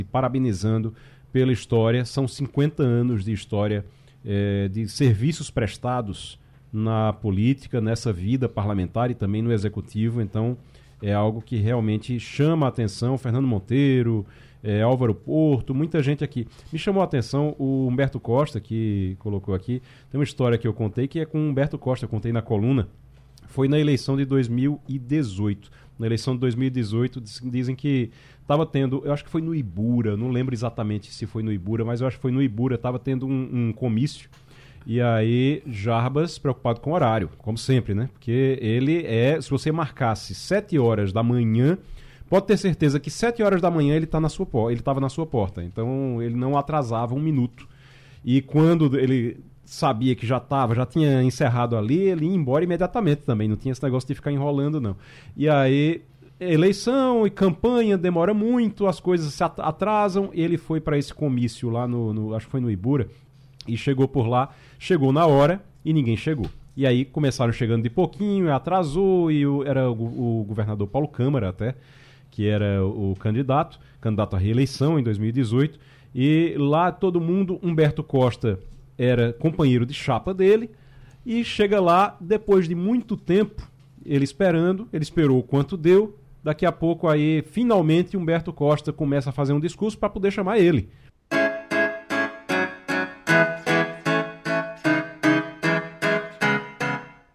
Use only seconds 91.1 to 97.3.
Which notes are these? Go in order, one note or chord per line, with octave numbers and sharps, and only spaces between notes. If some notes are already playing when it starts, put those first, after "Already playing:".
A2 G#3 C#4 E4
A2 G#3 C#4 E4
A2 G#3 C#4 E4
G#2 F#3 C#4
G#2 F#3 C#4
A2 E3 G#3 B3
A2 E3 G#3 B3
E3 A3 C#4
E3 A3 C#4
C#3 E3 G#3 D#4
C#3 E3 G#3 D#4
F#2 E3 G#3
F#2 E3 G#3
E2 C#3 G#3 B3
E2 C#3 G#3 B3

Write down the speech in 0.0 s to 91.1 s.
e parabenizando pela história. São 50 anos de história é, de serviços prestados na política, nessa vida parlamentar e também no executivo. Então, é algo que realmente chama a atenção. Fernando Monteiro, é, Álvaro Porto, muita gente aqui. Me chamou a atenção o Humberto Costa, que colocou aqui. Tem uma história que eu contei que é com o Humberto Costa, eu contei na coluna. Foi na eleição de 2018. Na eleição de 2018, dizem que estava tendo, eu acho que foi no Ibura, não lembro exatamente se foi no Ibura, mas eu acho que foi no Ibura, estava tendo um, um comício. E aí, Jarbas preocupado com o horário, como sempre, né? Porque ele é, se você marcasse 7 horas da manhã, pode ter certeza que 7 horas da manhã ele tá na sua ele estava na sua porta. Então ele não atrasava um minuto. E quando ele sabia que já estava, já tinha encerrado ali, ele ia embora imediatamente também. Não tinha esse negócio de ficar enrolando, não. E aí, eleição e campanha demora muito, as coisas se atrasam. Ele foi para esse comício lá no, no, Acho que foi no Ibura. E chegou por lá, chegou na hora e ninguém chegou. E aí começaram chegando de pouquinho, atrasou, e o, era o, o governador Paulo Câmara até que era o candidato, candidato à reeleição em 2018, e lá todo mundo, Humberto Costa era companheiro de chapa dele, e chega lá, depois de muito tempo, ele esperando, ele esperou o quanto deu, daqui a pouco aí, finalmente, Humberto Costa começa a fazer um discurso para poder chamar ele.